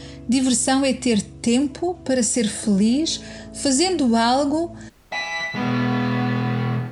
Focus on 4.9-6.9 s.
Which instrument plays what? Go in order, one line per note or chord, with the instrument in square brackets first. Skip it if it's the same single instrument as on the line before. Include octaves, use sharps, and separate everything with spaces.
[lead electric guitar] E5 G#5 [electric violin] B6
[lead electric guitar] B2 G#3 [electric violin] B3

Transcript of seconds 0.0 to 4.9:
Diversão é ter tempo para ser feliz fazendo algo